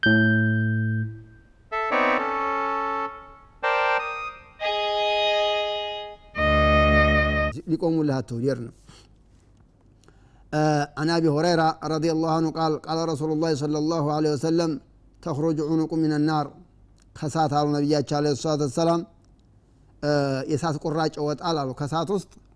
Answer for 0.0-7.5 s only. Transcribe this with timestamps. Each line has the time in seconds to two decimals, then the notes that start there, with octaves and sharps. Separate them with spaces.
0.03 A2 G6
1.72 A4 E5
1.91 B3 C4 D#4 C#5 D5 E5
2.18 C#4 A4
3.63 A#4 C5 D5 G5 A5
3.99 D#6
4.61 G#4 D#5
6.37 D2 D#5